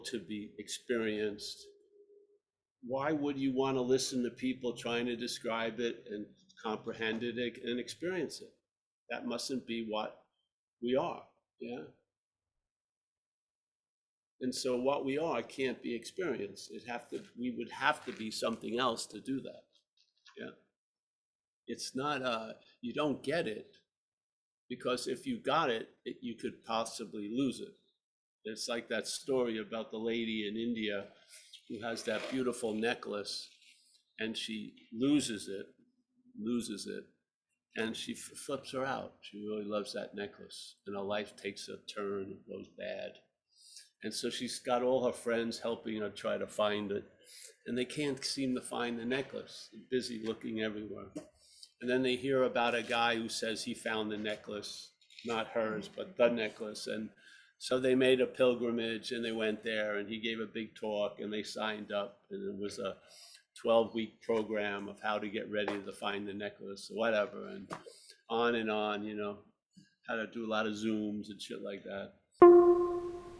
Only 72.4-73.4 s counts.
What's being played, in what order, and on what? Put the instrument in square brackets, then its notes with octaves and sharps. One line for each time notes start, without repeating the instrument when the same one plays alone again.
[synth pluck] F4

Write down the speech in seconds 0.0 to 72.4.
to be experienced. Why would you want to listen to people trying to describe it and comprehend it and experience it? That mustn't be what we are. Yeah. And so what we are can't be experienced. It have to we would have to be something else to do that. Yeah. It's not uh you don't get it because if you got it, it you could possibly lose it. It's like that story about the lady in India who has that beautiful necklace and she loses it, loses it, and she flips her out. She really loves that necklace, and her life takes a turn, and goes bad. And so she's got all her friends helping her try to find it, and they can't seem to find the necklace. They're busy looking everywhere. And then they hear about a guy who says he found the necklace, not hers, but the necklace. And so they made a pilgrimage and they went there and he gave a big talk and they signed up and it was a 12 week program of how to get ready to find the necklace or whatever and on and on, you know, how to do a lot of Zooms and shit like that.